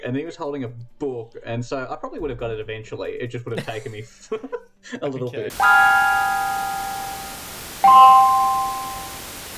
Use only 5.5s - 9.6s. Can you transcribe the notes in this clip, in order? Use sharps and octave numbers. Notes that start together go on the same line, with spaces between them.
G5 G#5 B5 D#6 F6 G#6
G5 C6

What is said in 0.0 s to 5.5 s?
And he was holding a book, and so I probably would have got it eventually. It just would have taken me a little Okay.